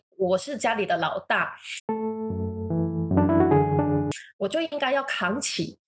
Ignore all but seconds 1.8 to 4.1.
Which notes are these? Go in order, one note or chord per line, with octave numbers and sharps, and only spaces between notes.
A3 A4
F#2
E3
F#2
D4
E4
F#4
D3 G#4
D4